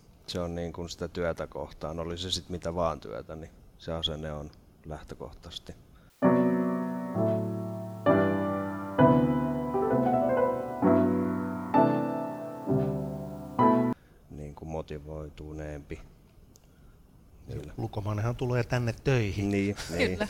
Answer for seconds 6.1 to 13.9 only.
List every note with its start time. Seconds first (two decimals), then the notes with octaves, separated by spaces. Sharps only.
6.22 C3 F#3 B3 D5
7.14 A2 F#3 A3 E4
8.06 G2 E3 G3 D4 D5
8.98 D2 C3 E3 B3 E4 B4
9.74 G4
9.82 A4
9.90 C2 B2 A3 C4 E4 B4
10.06 F#5
10.13 E5
10.22 D5
10.29 C5
10.37 B4
10.82 G2 F#3 B3 E4
11.74 C3 E3 A3 D4 A5
12.67 D2 C3 G3 D4
13.59 B2 A3 E4 B5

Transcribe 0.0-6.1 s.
Se on niin kuin sitä työtä kohtaan, oli se sitten mitä vaan työtä, niin se asenne on lähtökohtaisesti